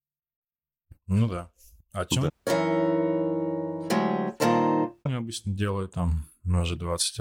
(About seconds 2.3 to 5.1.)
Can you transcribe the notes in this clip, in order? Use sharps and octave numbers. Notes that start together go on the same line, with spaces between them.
F#2 E3 D#4 A#4 C#5
D2 F#3 G#3 G4 G#4
G2 A#2 D#3 D#4 C5 A5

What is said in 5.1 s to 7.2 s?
они обычно делают там на G20?